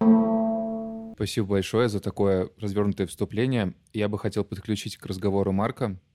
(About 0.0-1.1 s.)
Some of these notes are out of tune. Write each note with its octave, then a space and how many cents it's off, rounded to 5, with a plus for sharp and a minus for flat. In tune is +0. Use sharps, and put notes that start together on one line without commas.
A3 +25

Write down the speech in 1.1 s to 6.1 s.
Спасибо большое за такое развернутое вступление. Я бы хотел подключить к разговору Марка